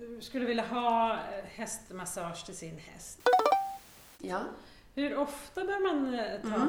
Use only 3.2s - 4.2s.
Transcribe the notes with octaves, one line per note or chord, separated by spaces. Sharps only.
B4
F#5
A4
D5
G5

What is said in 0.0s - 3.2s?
skulle vilja ha hästmassage till sin häst.